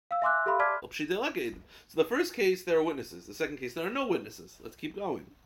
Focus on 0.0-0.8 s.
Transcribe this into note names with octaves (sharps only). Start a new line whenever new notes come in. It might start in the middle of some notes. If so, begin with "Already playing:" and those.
F5 E6
E5 G#5 C6 D6 E6 F#6
G4 A4 E5 F5 B5 C6
D5 A5 D6 F6 G#6 B6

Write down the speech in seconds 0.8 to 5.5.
first case there are witnesses. The second case there are no witnesses. Let's keep going.